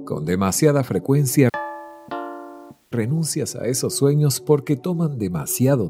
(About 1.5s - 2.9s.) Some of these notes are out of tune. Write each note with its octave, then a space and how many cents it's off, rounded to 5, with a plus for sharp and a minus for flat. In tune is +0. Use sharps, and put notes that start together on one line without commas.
E4 +10 D5 +0 A5 -40
D4 -25 F4 +0 A#4 -35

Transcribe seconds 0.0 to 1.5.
con demasiada frecuencia